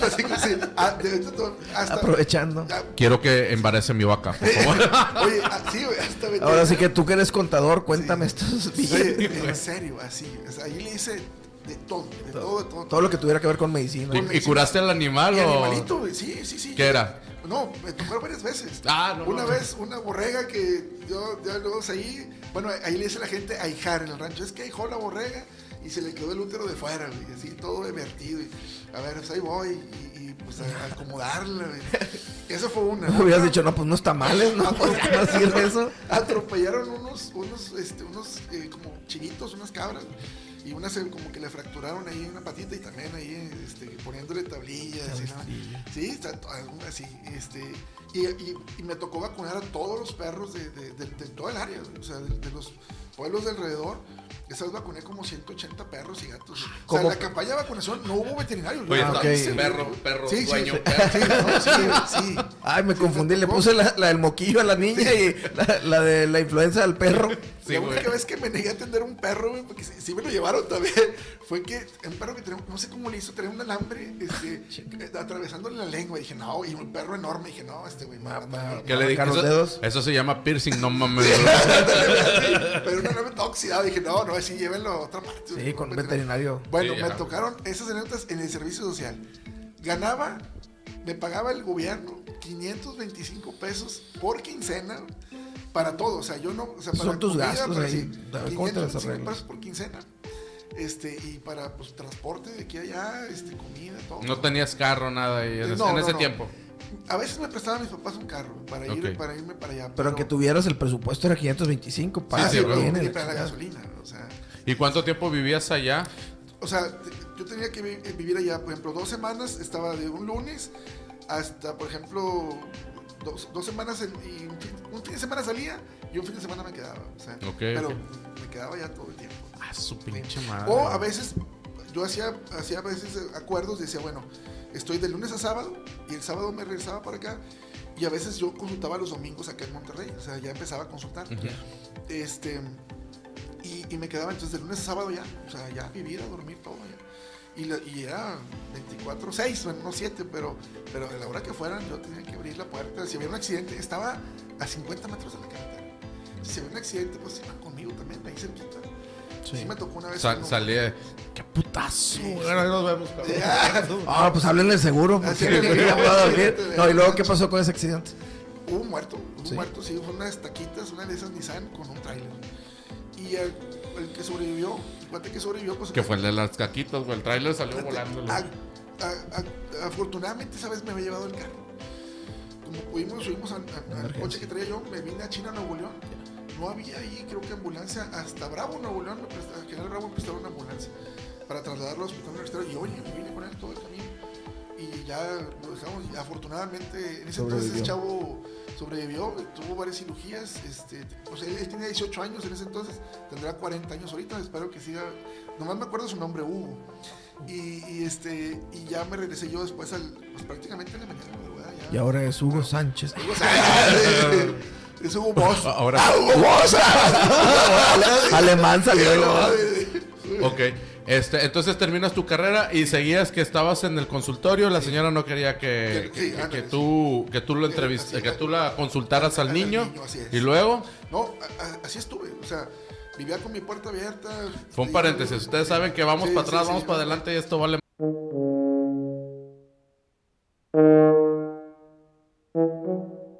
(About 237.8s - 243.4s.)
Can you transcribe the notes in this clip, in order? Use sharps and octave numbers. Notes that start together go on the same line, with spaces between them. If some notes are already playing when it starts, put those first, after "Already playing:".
D#3
C#3
D#3
E3
F#3